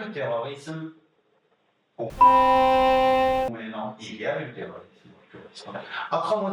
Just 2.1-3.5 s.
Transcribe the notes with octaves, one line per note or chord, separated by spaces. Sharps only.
C4 B5